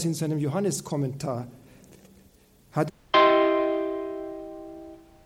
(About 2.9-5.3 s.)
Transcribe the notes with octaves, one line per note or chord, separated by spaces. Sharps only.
E4 G4 D#5 C6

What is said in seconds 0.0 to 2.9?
in seinem Johanneskommentar hat